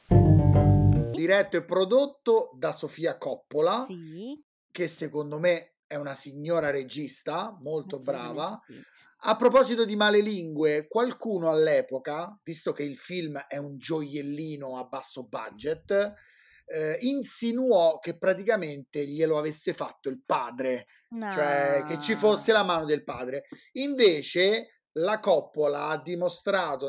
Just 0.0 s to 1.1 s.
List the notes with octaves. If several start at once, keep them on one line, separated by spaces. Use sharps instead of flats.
G#1 G2 D3 F3
D#3
D3
G#1 G2 D3
A#2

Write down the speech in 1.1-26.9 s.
diretto e prodotto da Sofia Coppola, sì che secondo me è una signora regista molto brava. A proposito di male lingue, qualcuno all'epoca, visto che il film è un gioiellino a basso budget, eh, insinuò che praticamente glielo avesse fatto il padre, no. cioè che ci fosse la mano del padre. Invece la Coppola ha dimostrato